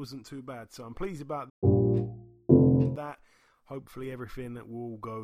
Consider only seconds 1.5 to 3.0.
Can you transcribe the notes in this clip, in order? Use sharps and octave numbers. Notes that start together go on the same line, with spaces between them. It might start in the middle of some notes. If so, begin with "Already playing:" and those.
A#1 A#2 G3
F1 F2 D3